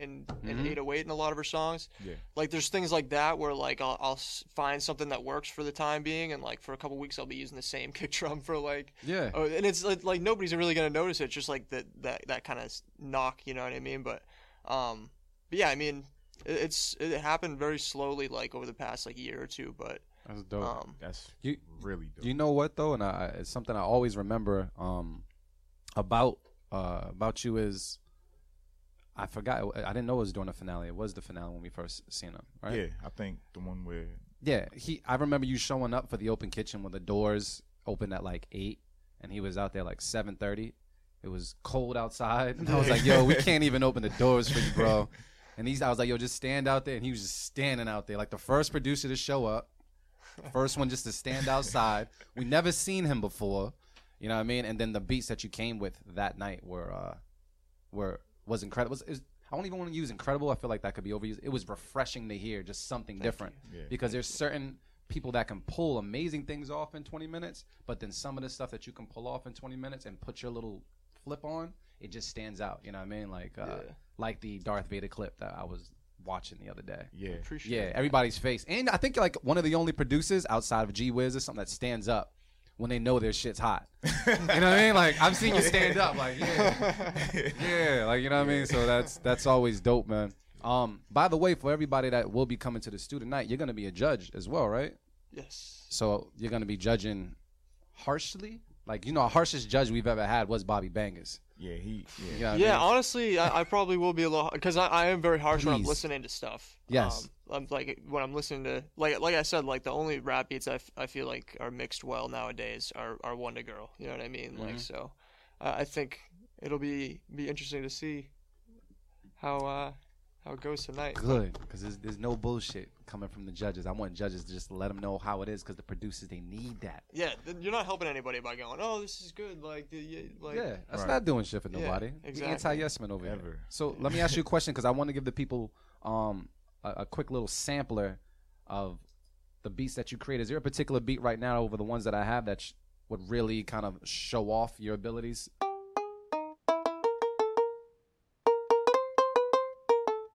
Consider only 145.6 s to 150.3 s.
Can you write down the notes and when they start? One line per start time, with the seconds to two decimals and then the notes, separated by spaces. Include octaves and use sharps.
145.61 G4
145.97 G#4
146.32 D#4
146.68 E4
146.86 E4
147.04 A#4
147.22 A#4
147.39 A4
147.57 A#4
148.47 A#4
148.70 A#4
148.87 B4
148.94 C5
149.18 C5
149.36 B4
149.53 C5
149.89 A#4
150.07 A4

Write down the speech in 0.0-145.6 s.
and, and 808 in a lot of her songs. Yeah. Like there's things like that where like I'll, I'll find something that works for the time being and like for a couple weeks I'll be using the same kick drum for like Yeah. oh, and it's like, like nobody's really gonna notice it just like that that that kind of knock you know what I mean but um but yeah I mean it, it's it happened very slowly like over the past like year or two but That's dope. um That's You- really dope. You know what though, and I, it's something I always remember um, about uh, about you is I forgot. I didn't know it was during the finale. It was the finale when we first seen him, right? yeah, I think the one where Yeah. He. I remember you showing up for the open kitchen when the doors opened at like eight, and he was out there like seven thirty. It was cold outside, and I was like, "Yo, we can't even open the doors for you, bro." And he's, I was like, "Yo, just stand out there," and he was just standing out there, like the first producer to show up. First one just to stand outside. We never seen him before. You know what I mean? And then the beats that you came with that night were uh were was incredible. Was, is, I don't even want to use incredible. I feel like that could be overused. It was refreshing to hear just something different. Yeah. Because there's certain people that can pull amazing things off in 20 minutes, but then some of the stuff that you can pull off in 20 minutes and put your little flip on, it just stands out. You know what I mean? Like uh Yeah. like the Darth Vader clip that I was watching the other day. yeah, appreciate Yeah, it. everybody's face. And I think like one of the only producers outside of G Wiz is something that stands up when they know their shit's hot. you know what I mean? Like I've seen you stand up, like yeah, yeah, like you know what I mean. So that's that's always dope, man. Um, by the way, for everybody that will be coming to the student night, you're gonna be a judge as well, right? yes So you're gonna be judging harshly. Like you know, our harshest judge we've ever had was Bobby Bangers. yeah, he, yeah, You know what I mean? honestly I, I probably will be a little because I, I am very harsh when I'm listening to stuff Yes. um, I'm like when I'm listening to like like I said like the only rap beats I, f- I feel like are mixed well nowadays are, are WondaGurl you know what I mean Mm-hmm. like so uh, I think it'll be be interesting to see how uh how it goes tonight Good, because there's, there's no bullshit coming from the judges. I want judges to just let them know how it is, because the producers they need that. yeah th- you're not helping anybody by going oh this is good like the, yeah, like Yeah, that's Right. not doing shit for Yeah, nobody. exactly. Anti yes men over here. So let me ask you a question because I want to give the people um a, a quick little sampler of the beats that you create. Is there a particular beat right now over the ones that I have that sh- would really kind of show off your abilities?